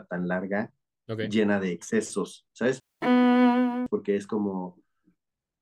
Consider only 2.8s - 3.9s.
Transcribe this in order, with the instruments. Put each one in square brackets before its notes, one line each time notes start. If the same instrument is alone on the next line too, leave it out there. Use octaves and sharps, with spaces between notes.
[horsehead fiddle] B3